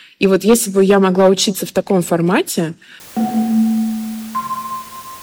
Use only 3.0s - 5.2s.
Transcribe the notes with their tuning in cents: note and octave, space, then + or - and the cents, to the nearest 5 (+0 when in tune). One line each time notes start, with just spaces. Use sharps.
A3 +10
C6 +5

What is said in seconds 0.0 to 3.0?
И вот если бы я могла учиться в таком формате,